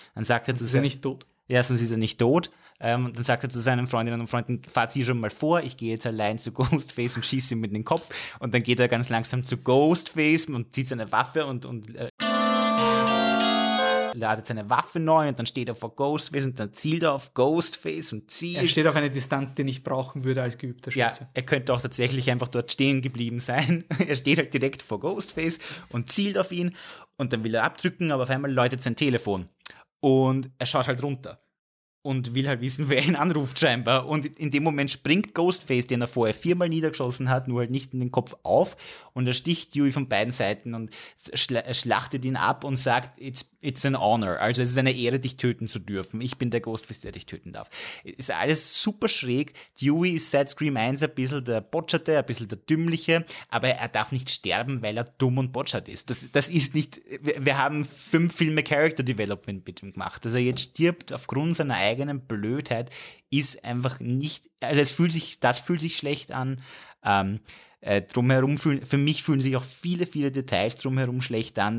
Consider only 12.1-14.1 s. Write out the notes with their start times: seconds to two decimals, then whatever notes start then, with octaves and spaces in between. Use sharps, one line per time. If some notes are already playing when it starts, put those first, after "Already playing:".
12.21 A3 B3 C4 D4 D5 D6
12.79 C3 A#4 C5
13.08 C#4 F#4 G4 F5
13.41 G#4 F#5
13.78 A3 C5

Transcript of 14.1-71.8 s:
ladet seine Waffe neu und dann steht er vor Ghostface und dann zielt er auf Ghostface und zielt. Er steht auf eine Distanz, die ich brauchen würde als geübter Schütze. Ja, er könnte auch tatsächlich einfach dort stehen geblieben sein. er steht halt direkt vor Ghostface und zielt auf ihn und dann will er abdrücken, aber auf einmal läutet sein Telefon. Und er schaut halt runter und will halt wissen, wer ihn anruft scheinbar. Und in dem Moment springt Ghostface, den er vorher viermal niedergeschossen hat, nur halt nicht in den Kopf auf und er sticht Dewey von beiden Seiten und schlachtet ihn ab und sagt, it's, it's an honor. Also es ist eine Ehre, dich töten zu dürfen. Ich bin der Ghostface, der dich töten darf. Ist alles super schräg. Dewey ist seit Scream 1 ein bisschen der Botscherte, ein bisschen der Dümmliche, aber er darf nicht sterben, weil er dumm und botschert ist. Das, das ist nicht, wir haben fünf Filme Character Development mit ihm gemacht. Dass er jetzt stirbt aufgrund seiner eigenen eigenen Blödheit ist einfach nicht, also es fühlt sich, das fühlt sich schlecht an. Ähm, äh, drumherum fühlen, für mich fühlen sich auch viele, viele Details drumherum schlecht an.